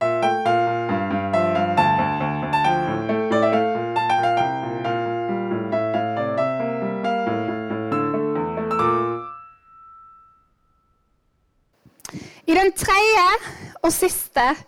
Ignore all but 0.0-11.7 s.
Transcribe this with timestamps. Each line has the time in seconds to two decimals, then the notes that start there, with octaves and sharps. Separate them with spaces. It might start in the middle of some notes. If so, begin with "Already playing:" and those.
0.01 A#2 E5
0.22 A3 G5
0.45 A#2 F5
0.67 A#2
0.89 G2
1.10 G2
1.33 F3 E5
1.55 G2 F5
1.77 D2 A5
1.98 D2
2.20 D2
2.42 D2
2.53 A5
2.64 F3 G5
2.87 A2
3.09 A3
3.30 A2 D5
3.42 E5
3.52 A3 F5
3.75 A#2
3.96 A#2 A5
4.10 G5
4.18 A#2
4.23 F5
4.37 C2 G5
4.62 A#2
4.84 A#2 F5
5.06 A#2
5.29 G3
5.51 A2
5.72 A2 E5
5.94 A2 F5
6.16 C3 D5
6.37 C3 E5
6.59 A#3
6.81 G3
7.03 A#3 F5
7.27 A2
7.48 A2
7.70 A2
7.91 D3 E6
8.14 A3
8.35 E2
8.57 A3
8.71 E6
8.79 A#2 D6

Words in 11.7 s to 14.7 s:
I den tredje og siste